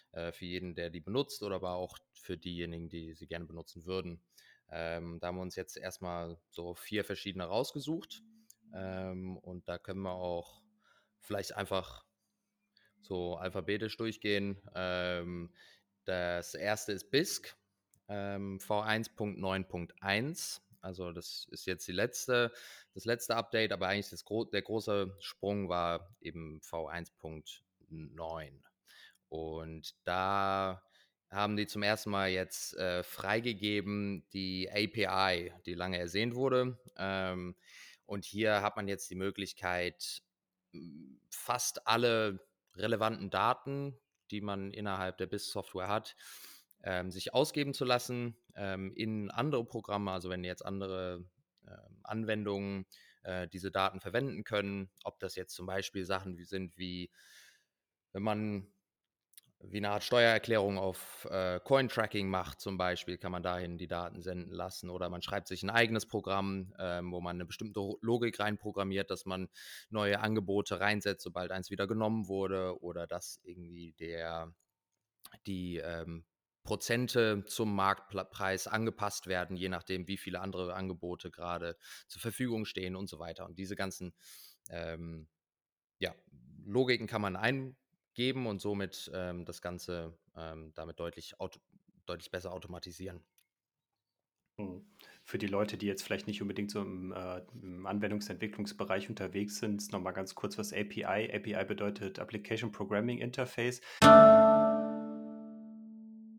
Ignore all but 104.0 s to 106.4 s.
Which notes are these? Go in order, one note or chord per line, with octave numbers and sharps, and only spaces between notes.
A3 D4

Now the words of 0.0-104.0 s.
äh, für jeden, der die benutzt oder aber auch für diejenigen, die sie gerne benutzen würden. Ähm, da haben wir uns jetzt erstmal so vier verschiedene rausgesucht. Ähm, und da können wir auch vielleicht einfach so alphabetisch durchgehen. Ähm, das erste ist BISC ähm, V1.9.1. Also das ist jetzt die letzte, das letzte Update, aber eigentlich das gro der große Sprung war eben V1.9. Und da haben die zum ersten Mal jetzt äh, freigegeben die API, die lange ersehnt wurde. Ähm, und hier hat man jetzt die Möglichkeit, fast alle relevanten Daten, die man innerhalb der BIS-Software hat, ähm, sich ausgeben zu lassen ähm, in andere Programme, also wenn jetzt andere ähm, Anwendungen äh, diese Daten verwenden können, ob das jetzt zum Beispiel Sachen sind wie, wenn man wie eine Art Steuererklärung auf äh, Coin-Tracking macht, zum Beispiel, kann man dahin die Daten senden lassen. Oder man schreibt sich ein eigenes Programm, ähm, wo man eine bestimmte Logik reinprogrammiert, dass man neue Angebote reinsetzt, sobald eins wieder genommen wurde. Oder dass irgendwie der die ähm, Prozente zum Marktpreis angepasst werden, je nachdem, wie viele andere Angebote gerade zur Verfügung stehen und so weiter. Und diese ganzen ähm, ja, Logiken kann man eingeben und somit ähm, das Ganze ähm, damit deutlich, deutlich besser automatisieren. Hm. Für die Leute, die jetzt vielleicht nicht unbedingt so im, äh, im Anwendungsentwicklungsbereich unterwegs sind, nochmal ganz kurz was API. API bedeutet Application Programming Interface,